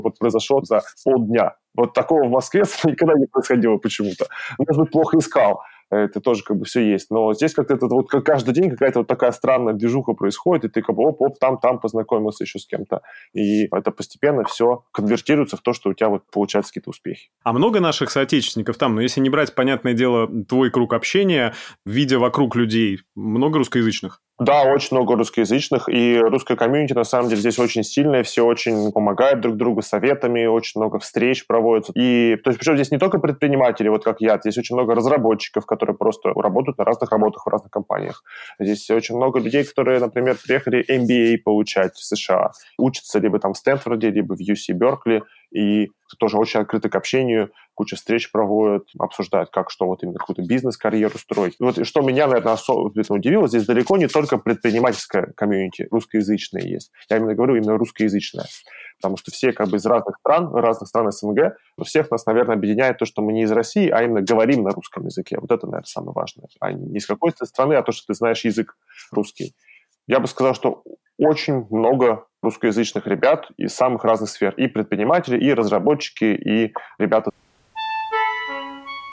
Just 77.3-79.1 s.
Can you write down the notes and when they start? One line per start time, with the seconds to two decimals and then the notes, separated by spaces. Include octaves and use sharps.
77.75 A5
78.12 A4 B5
78.49 C#4
78.85 C#6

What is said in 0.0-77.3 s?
вот произошло за полдня. Вот такого в Москве никогда не происходило почему-то. Может быть, плохо искал это тоже как бы все есть. Но здесь как-то это вот как каждый день какая-то вот такая странная движуха происходит, и ты как бы оп-оп, там-там познакомился еще с кем-то. И это постепенно все конвертируется в то, что у тебя вот получаются какие-то успехи. А много наших соотечественников там? Но ну, если не брать, понятное дело, твой круг общения, видя вокруг людей, много русскоязычных? Да, очень много русскоязычных, и русская комьюнити, на самом деле, здесь очень сильная, все очень помогают друг другу советами, очень много встреч проводятся. И, то есть, причем здесь не только предприниматели, вот как я, здесь очень много разработчиков, которые просто работают на разных работах в разных компаниях. Здесь очень много людей, которые, например, приехали MBA получать в США, учатся либо там в Стэнфорде, либо в UC Беркли, и тоже очень открыты к общению, куча встреч проводят, обсуждают, как что вот именно какую-то бизнес-карьеру строить. Вот что меня, наверное, особенно удивило, здесь далеко не только предпринимательская комьюнити, русскоязычная есть. Я именно говорю именно русскоязычная. Потому что все как бы из разных стран, разных стран СНГ, но всех нас, наверное, объединяет то, что мы не из России, а именно говорим на русском языке. Вот это, наверное, самое важное. А не из какой-то страны, а то, что ты знаешь язык русский. Я бы сказал, что очень много русскоязычных ребят из самых разных сфер. И предприниматели, и разработчики, и ребята